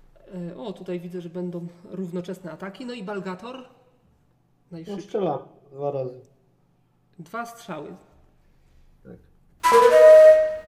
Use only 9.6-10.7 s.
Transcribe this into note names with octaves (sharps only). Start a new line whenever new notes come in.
B5
A#4
B4
D#5